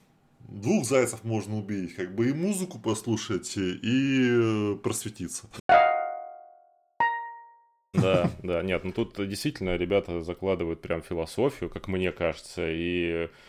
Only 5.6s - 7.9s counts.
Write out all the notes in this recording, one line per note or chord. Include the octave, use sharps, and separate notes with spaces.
D#5 F5 F#5
A#5